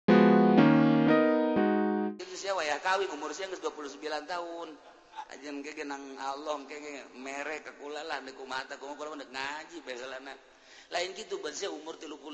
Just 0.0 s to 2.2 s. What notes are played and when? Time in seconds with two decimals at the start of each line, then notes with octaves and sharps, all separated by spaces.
0.08 F3 G#3 B3 F#4
0.57 D#3 A#3 C#4
1.07 B3 D#4 A#4 D#5
1.56 G#3 D#4 F#4